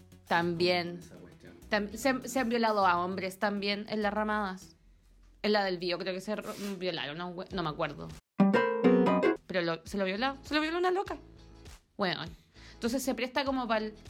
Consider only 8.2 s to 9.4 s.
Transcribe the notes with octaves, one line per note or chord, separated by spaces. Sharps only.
G3
A3 A#4 C5 B5
F#3 B3 C4 G#4 A#4
F#2 C4 D#5 B5
E4 F#4 G#4 C5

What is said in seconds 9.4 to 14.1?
Pero lo- se lo violó. Se lo violó una loca. Bueno. Entonces se presta como para el